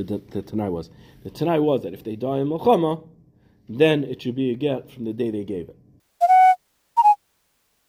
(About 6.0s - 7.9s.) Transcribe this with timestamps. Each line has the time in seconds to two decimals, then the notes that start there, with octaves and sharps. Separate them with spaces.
6.21 F5
6.28 F#5
6.97 A#5
7.04 G#5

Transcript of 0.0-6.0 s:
the, the Tanai was. The Tanai was that if they die in Melchama, then it should be a get from the day they gave it.